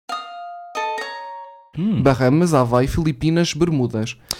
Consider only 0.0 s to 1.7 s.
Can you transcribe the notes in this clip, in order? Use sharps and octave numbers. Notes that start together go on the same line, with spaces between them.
F5 D#6
A4 D#5
C#5 A#5